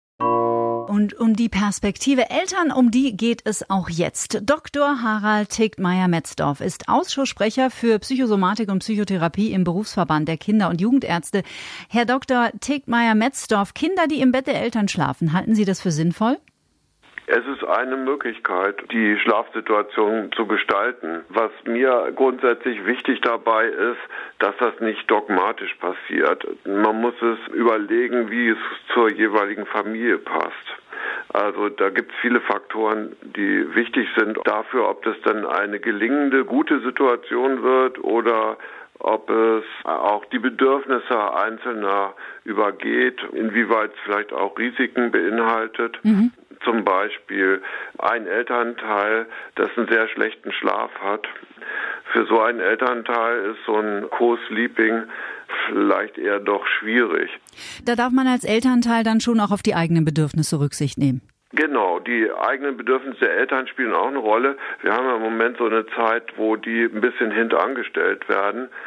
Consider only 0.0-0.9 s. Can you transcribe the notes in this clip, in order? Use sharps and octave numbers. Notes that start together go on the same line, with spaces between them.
A#2 D4 B5 C#6